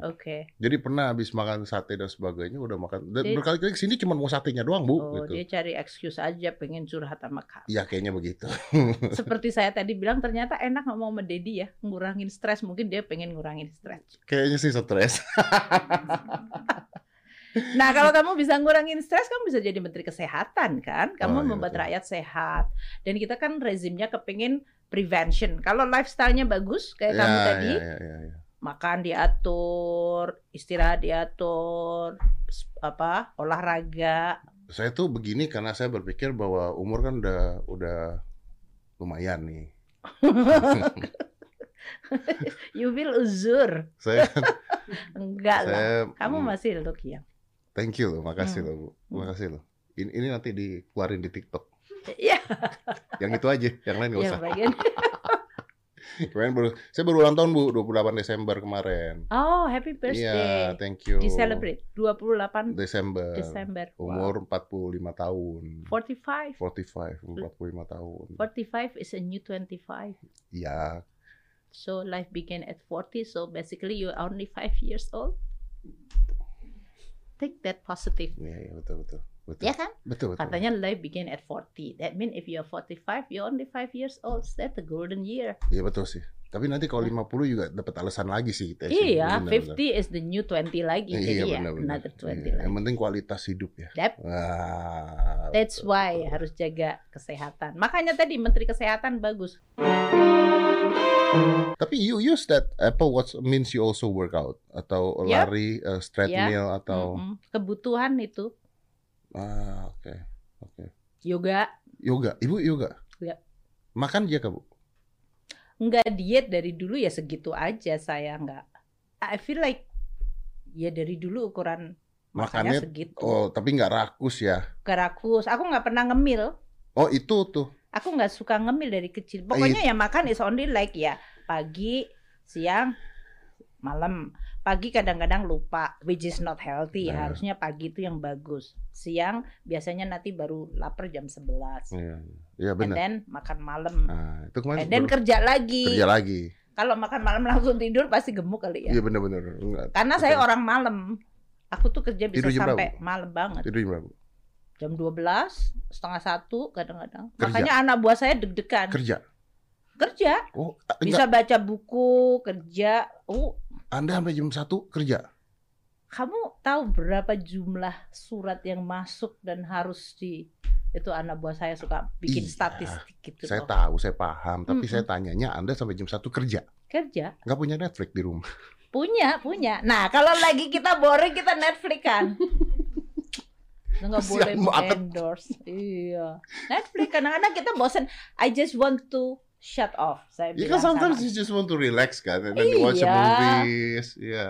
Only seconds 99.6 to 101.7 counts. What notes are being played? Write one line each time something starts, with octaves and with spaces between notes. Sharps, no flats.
D3 F#3 A#5
G3 D#4 F4
D#4 E4 C5
D#3 E3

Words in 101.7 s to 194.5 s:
Tapi you use that Apple Watch means you also work out atau Yep. lari, uh, treadmill atau Mm-mm. kebutuhan itu ah oke oke yoga yoga. Ibu yoga. Yep. Makan dia bu? nggak diet dari dulu ya segitu aja saya nggak. I feel like ya dari dulu ukuran makannya Makannya segitu. oh tapi nggak rakus ya? Kerakus. Aku nggak pernah ngemil. Oh itu tuh. Aku nggak suka ngemil dari kecil. Iya. Pokoknya ya makan is only like ya pagi, siang, malam. Pagi kadang-kadang lupa, which is not healthy. Nah. Harusnya pagi itu yang bagus. Siang biasanya nanti baru lapar jam 11. Iya, iya And benar. then makan malam. Nah, itu kemarin And then baru kerja lagi. kerja lagi. Kalau makan malam langsung tidur pasti gemuk kali ya. Iya benar-benar. Karena saya orang malam. Aku tuh kerja bisa Tidur sampai berapa? malam banget. Tidur jam berapa? Jam 12, setengah satu kadang-kadang. Makanya anak buah saya deg-degan. Kerja. Kerja. Oh, enggak. Bisa baca buku, kerja. Oh, Anda sampai jam 1 kerja. kamu tahu berapa jumlah surat yang masuk dan harus di itu anak buah saya suka bikin Iya, statistik gitu Saya loh. tahu, saya paham, tapi Mm-mm. saya tanyanya Anda sampai jam 1 kerja. Kerja. Nggak punya Netflix di rumah. Punya, punya. Nah, kalau lagi kita boring kita Netflix kan. Itu nggak boleh endorse. Iya. Netflix kadang-kadang kita bosan. I just want to shut off. Saya Ya bilang kan sometimes sama. you just want to relax kan, and then you watch a Iya. movies. Ya.